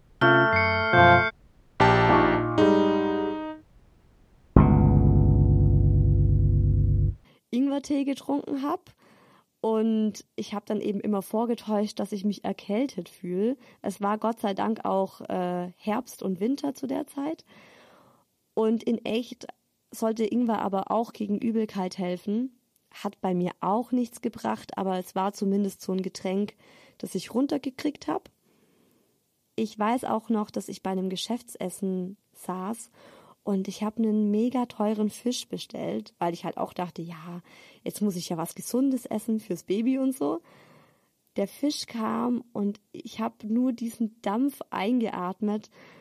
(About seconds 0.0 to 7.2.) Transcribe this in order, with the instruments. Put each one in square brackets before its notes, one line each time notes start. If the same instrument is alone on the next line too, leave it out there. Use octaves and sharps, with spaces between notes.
[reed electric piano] C3 C#4 F4 [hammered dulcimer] A3 [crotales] F6
[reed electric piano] F#2 [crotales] C7 C#7
[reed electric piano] F#2 B2 [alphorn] F3 [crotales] G6
[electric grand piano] A#1 G4 A5
[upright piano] A#2 D#4 C#6
[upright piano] G#2 G3 [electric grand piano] D#4
[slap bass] G1 C#2 B2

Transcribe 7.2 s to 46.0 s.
Ingwertee getrunken habe. Und ich habe dann eben immer vorgetäuscht, dass ich mich erkältet fühle. Es war Gott sei Dank auch äh, Herbst und Winter zu der Zeit. Und in echt sollte Ingwer aber auch gegen Übelkeit helfen hat bei mir auch nichts gebracht, aber es war zumindest so ein Getränk, das ich runtergekriegt habe. Ich weiß auch noch, dass ich bei einem Geschäftsessen saß und ich habe einen mega teuren Fisch bestellt, weil ich halt auch dachte, ja, jetzt muss ich ja was Gesundes essen fürs Baby und so. Der Fisch kam und ich habe nur diesen Dampf eingeatmet.